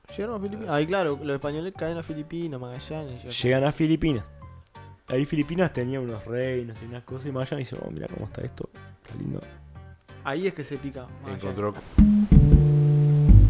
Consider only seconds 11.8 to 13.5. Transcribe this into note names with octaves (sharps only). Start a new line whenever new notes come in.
G#3
E1 C#2 D3
D#3 F4
G1 A2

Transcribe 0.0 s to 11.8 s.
llegaron a Filipinas. Ahí, claro, los españoles caen a Filipinas, Magallanes. Llegan a Filipinas. Ahí Filipinas tenía unos reinos y unas cosas y Magallanes dice, oh, mira cómo está esto. Está lindo. Ahí es que se pica. Magallanes.